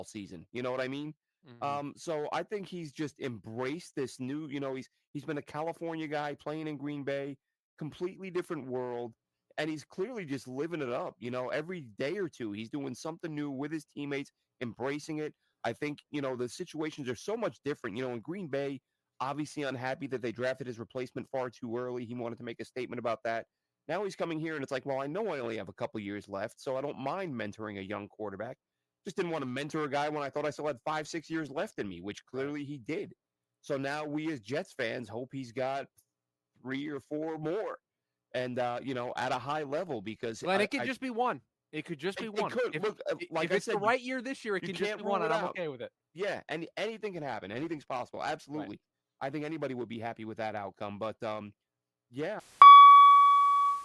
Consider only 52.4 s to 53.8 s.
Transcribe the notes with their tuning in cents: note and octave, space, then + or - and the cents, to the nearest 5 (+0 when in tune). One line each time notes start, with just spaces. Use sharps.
C#6 +40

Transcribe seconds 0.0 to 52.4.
season? You know what I mean? Mm-hmm. Um, so I think he's just embraced this new, you know, he's he's been a California guy playing in Green Bay, completely different world, and he's clearly just living it up. You know, every day or two, he's doing something new with his teammates, embracing it. I think, you know, the situations are so much different. You know, in Green Bay, obviously unhappy that they drafted his replacement far too early. He wanted to make a statement about that. Now he's coming here and it's like, well, I know I only have a couple years left, so I don't mind mentoring a young quarterback. Just didn't want to mentor a guy when I thought I still had five, six years left in me, which clearly he did. So now we as Jets fans hope he's got three or four more, and uh, you know, at a high level because well, it could I, just be one. It could just be it, one. It could. If, Look, uh, like if I it's said, the right year this year, it can just be one, and I'm okay with it. Yeah, and anything can happen. Anything's possible. Absolutely. Right. I think anybody would be happy with that outcome. But um, yeah,